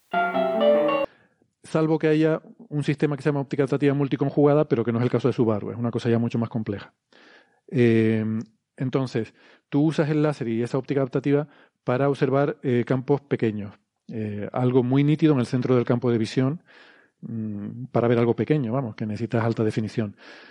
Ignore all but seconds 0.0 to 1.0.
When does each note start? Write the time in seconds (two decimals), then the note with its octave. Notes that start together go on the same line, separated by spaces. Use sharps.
0.13 F#3 F5
0.34 C3 E5
0.54 A3
0.61 D5
0.75 D#3
0.88 C#5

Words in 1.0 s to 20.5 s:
Salvo que haya un sistema que se llama óptica adaptativa multiconjugada, pero que no es el caso de Subaru, es una cosa ya mucho más compleja. Eh, entonces, tú usas el láser y esa óptica adaptativa para observar eh, campos pequeños, algo muy nítido en el centro del campo de visión, mm, para ver algo pequeño, vamos, que necesitas alta definición.